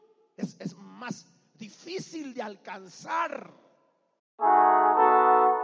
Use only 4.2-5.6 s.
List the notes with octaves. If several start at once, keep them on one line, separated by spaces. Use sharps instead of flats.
A3 D#4 F#4 G#4
B3 D#4 F#4 A4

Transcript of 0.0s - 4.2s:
es, es más difícil de alcanzar,